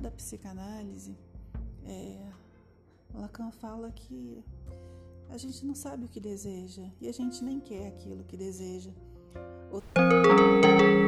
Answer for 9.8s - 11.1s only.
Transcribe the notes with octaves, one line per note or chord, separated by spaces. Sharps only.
F3 C4 C5
A#4
G#4
G3 C#4
A#4
E3 G3 C#4 A#4
G#4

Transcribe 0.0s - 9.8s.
da psicanálise, é, Lacan fala que a gente não sabe o que deseja e a gente nem quer aquilo que deseja, ou